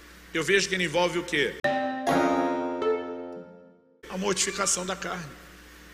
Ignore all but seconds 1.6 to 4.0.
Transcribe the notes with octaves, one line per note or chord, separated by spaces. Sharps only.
C4 D5
F2 C#4 A#4 D#5 F5 G5 G#5 C6
A4